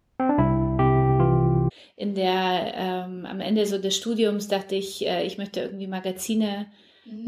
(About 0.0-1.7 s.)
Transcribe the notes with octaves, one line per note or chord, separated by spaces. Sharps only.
C4
D4
C2 E4
C3 G4
E3 F4